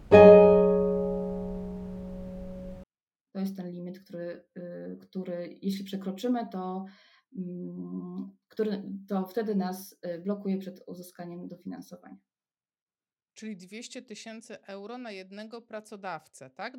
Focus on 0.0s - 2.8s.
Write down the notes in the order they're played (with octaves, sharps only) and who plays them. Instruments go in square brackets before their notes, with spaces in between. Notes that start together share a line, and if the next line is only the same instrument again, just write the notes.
[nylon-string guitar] F#3 G#4 D#5 G#5